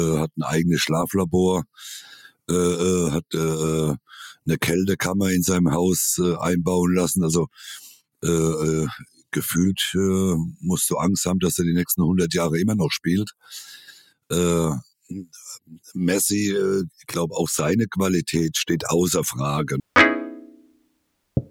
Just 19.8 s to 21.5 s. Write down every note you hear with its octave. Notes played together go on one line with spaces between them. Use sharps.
B3 C#4 D#4 E4 G#4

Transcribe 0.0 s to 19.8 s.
hat ein eigenes Schlaflabor, hat eine Kältekammer in seinem Haus einbauen lassen. Also gefühlt musst du Angst haben, dass er die nächsten 100 Jahre immer noch spielt. Äh, Messi, äh, ich glaube, auch seine Qualität steht außer Frage.